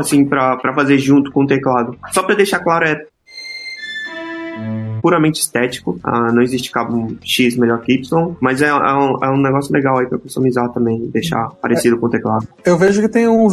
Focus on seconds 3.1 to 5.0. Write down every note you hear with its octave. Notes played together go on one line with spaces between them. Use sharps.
C7
A6
E4
A2